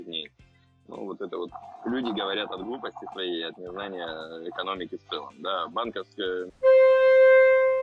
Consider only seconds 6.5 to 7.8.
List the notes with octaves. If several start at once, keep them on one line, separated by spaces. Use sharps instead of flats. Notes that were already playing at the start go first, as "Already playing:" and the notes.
C5